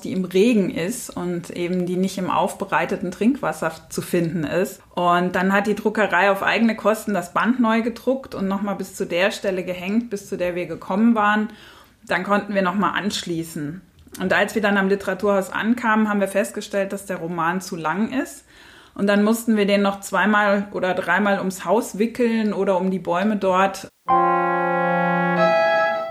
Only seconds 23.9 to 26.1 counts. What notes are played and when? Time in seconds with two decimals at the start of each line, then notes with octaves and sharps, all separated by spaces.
24.09 F3 C#4 G5 C6
25.37 E5 G#5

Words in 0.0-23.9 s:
die im Regen ist und eben die nicht im aufbereiteten Trinkwasser zu finden ist. Und dann hat die Druckerei auf eigene Kosten das Band neu gedruckt und nochmal bis zu der Stelle gehängt, bis zu der wir gekommen waren. Dann konnten wir nochmal anschließen. Und als wir dann am Literaturhaus ankamen, haben wir festgestellt, dass der Roman zu lang ist. Und dann mussten wir den noch zweimal oder dreimal ums Haus wickeln oder um die Bäume dort.